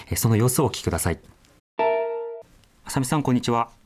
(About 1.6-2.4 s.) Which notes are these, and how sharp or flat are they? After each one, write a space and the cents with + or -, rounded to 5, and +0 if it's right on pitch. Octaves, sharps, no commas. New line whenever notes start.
A#4 +0 E5 +0 A5 +0